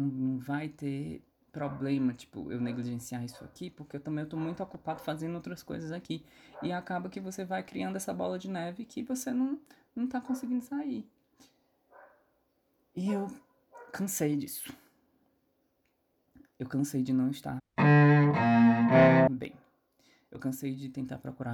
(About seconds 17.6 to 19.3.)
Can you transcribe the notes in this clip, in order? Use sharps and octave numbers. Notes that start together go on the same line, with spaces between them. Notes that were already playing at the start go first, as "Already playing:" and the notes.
D3
A#2 A#3
C3 E3